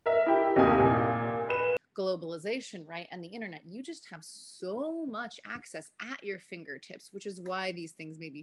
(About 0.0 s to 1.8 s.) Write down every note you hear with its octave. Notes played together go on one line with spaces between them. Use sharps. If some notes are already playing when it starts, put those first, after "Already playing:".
A#4 E5
E4 G4
D#2 C3 A#3 G#5 D#6
A#2
B4 E7